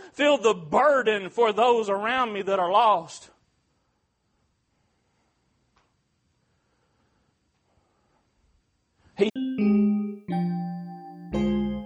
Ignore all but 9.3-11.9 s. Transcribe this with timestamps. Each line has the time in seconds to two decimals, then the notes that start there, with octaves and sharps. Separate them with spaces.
9.36 C4
9.58 G#3 G4
10.28 F3 D4 G5
11.32 B1 D3 G#3 F4 C5 G#5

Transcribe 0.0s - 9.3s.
feel the burden for those around me that are lost. He